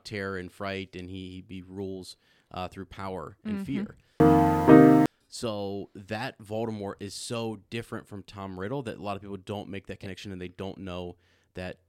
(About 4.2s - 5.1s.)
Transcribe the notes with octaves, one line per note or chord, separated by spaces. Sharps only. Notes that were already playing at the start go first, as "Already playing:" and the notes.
Already playing: F2 D#3 A#3
C3 D#3 A#3 D#4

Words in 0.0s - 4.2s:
terror and fright, and he he rules uh, through power and Mm-hmm. fear.